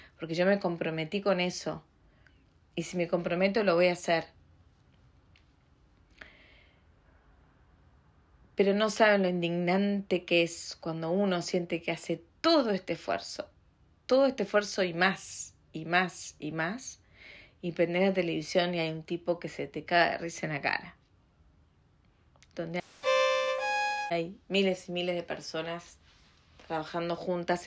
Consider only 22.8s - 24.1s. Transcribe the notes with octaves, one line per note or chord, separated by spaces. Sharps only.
C5 D5
G#5